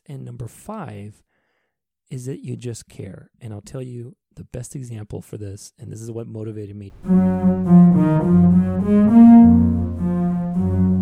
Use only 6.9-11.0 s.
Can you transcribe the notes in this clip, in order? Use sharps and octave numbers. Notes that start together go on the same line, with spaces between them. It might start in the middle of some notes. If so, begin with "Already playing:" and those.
F#2 F#3
F3
D#3
F#2 F3
F#3
G#3
A#3
F2
F3
F#2 F#3